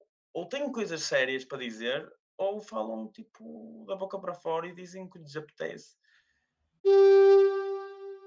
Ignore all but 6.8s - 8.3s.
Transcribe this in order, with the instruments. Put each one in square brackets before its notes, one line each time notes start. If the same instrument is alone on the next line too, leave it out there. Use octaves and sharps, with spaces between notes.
[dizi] G4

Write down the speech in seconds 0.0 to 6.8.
ou têm coisas sérias para dizer ou falam tipo da boca para fora e dizem que lhes apetece.